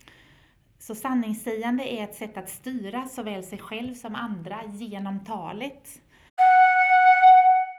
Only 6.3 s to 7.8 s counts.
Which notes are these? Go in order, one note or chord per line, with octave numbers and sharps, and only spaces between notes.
F#5